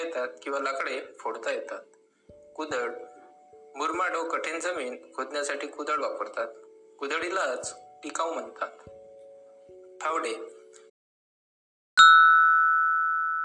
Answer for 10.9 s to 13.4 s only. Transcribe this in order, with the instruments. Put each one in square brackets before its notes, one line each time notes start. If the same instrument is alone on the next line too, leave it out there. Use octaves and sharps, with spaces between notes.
[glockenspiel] E6 F#6